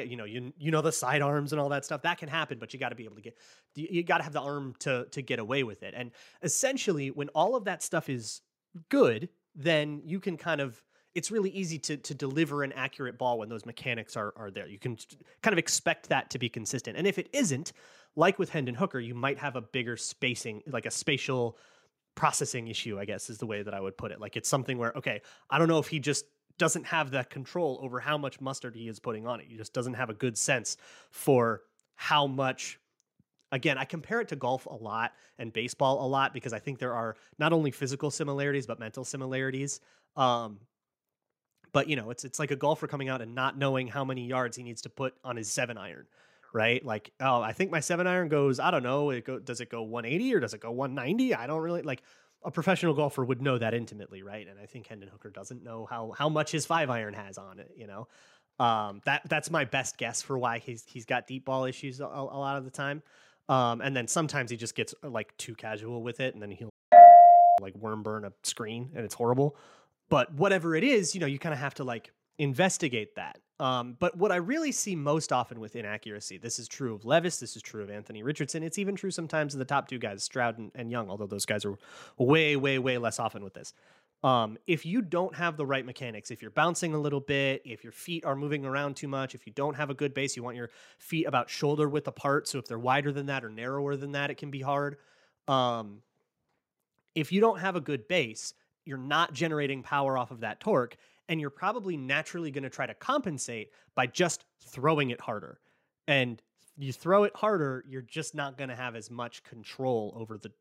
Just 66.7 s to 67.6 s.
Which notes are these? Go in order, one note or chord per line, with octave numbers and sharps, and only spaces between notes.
D#5 F5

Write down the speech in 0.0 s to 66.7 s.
You know, you you know the side arms and all that stuff. That can happen, but you got to be able to get you got to have the arm to to get away with it. And essentially, when all of that stuff is good, then you can kind of it's really easy to to deliver an accurate ball when those mechanics are are there. You can kind of expect that to be consistent. And if it isn't, like with Hendon Hooker, you might have a bigger spacing, like a spatial processing issue, I guess is the way that I would put it. Like it's something where, okay, I don't know if he just doesn't have that control over how much mustard he is putting on it. He just doesn't have a good sense for how much. Again, I compare it to golf a lot and baseball a lot because I think there are not only physical similarities but mental similarities. Um, but you know, it's it's like a golfer coming out and not knowing how many yards he needs to put on his seven iron right? Like, oh, I think my seven iron goes, I don't know, it go, does it go 180 or does it go 190? I don't really like a professional golfer would know that intimately, right? And I think Hendon Hooker doesn't know how how much his five iron has on it, you know. Um, that that's my best guess for why he's he's got deep ball issues a, a lot of the time. Um, and then sometimes he just gets like too casual with it, and then he'll